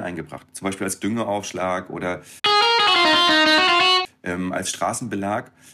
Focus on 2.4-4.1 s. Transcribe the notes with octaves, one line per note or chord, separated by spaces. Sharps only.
G#4
A#4
G#4
F#4
F4
D#4
F4
D#4
D#4
F#4
F4
F#4